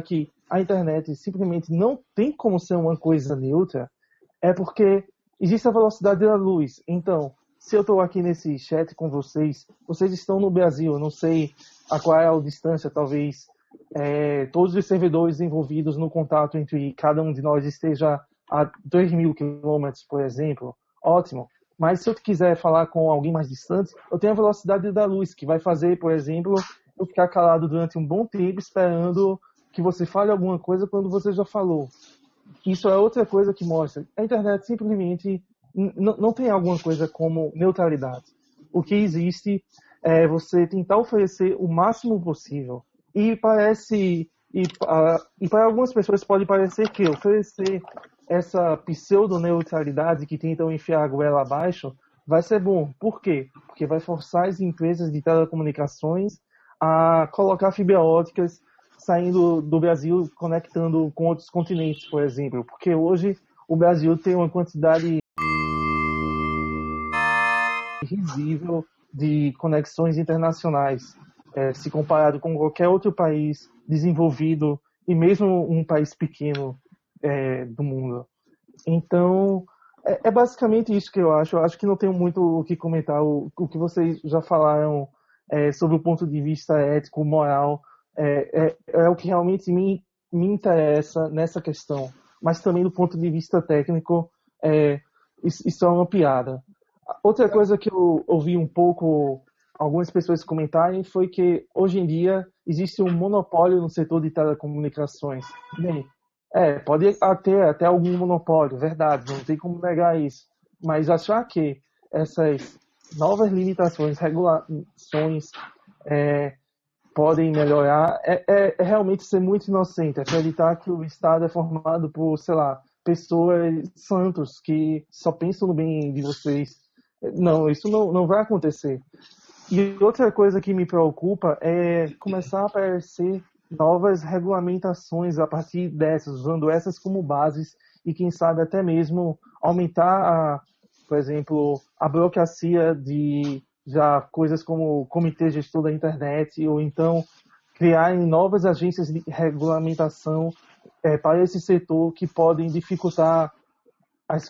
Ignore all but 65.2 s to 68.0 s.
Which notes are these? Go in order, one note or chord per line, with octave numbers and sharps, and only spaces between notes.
D#2 C6 D6 C7
A#3 D5 C6 D#6 E6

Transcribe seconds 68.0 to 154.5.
risível de conexões internacionais, é, se comparado com qualquer outro país desenvolvido e mesmo um país pequeno é, do mundo. Então, é, é, basicamente isso que eu acho. Eu acho que não tenho muito o que comentar. O, o que vocês já falaram é, sobre o ponto de vista ético, moral, é, é, é, o que realmente me, me interessa nessa questão. Mas também do ponto de vista técnico, é, isso, é uma piada. Outra coisa que eu ouvi um pouco algumas pessoas comentarem foi que hoje em dia existe um monopólio no setor de telecomunicações. Bem, é, pode ter até algum monopólio, verdade, não tem como negar isso. Mas achar que essas novas limitações, regulações é, podem melhorar é, é, é, realmente ser muito inocente. Acreditar que o Estado é formado por, sei lá, pessoas santos que só pensam no bem de vocês. Não, isso não, não vai acontecer. E outra coisa que me preocupa é começar a aparecer novas regulamentações a partir dessas, usando essas como bases e quem sabe até mesmo aumentar, a, por exemplo, a burocracia de já coisas como comitê gestor da internet ou então criar novas agências de regulamentação é, para esse setor que podem dificultar as